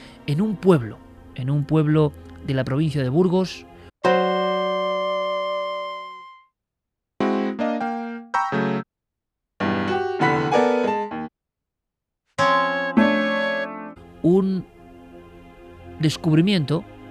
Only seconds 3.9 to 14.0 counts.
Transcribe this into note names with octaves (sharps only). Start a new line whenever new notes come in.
F#3 C5 D5 C6
G#3 C4 E4 F#4
A#3 D4 D#5 F5
A#3 F5 G5
G5 A#5 B5 C#6 E6 G6
C#3 F#3 A3
B1 E2 G2
F#4 G4
F1 E2 D3 F#5 B5 B6
B3 A4 A#4 D5 F#5 G#5
G#3 A5
D#2
F3 C4 C#4 C#5
A3 D4 C#5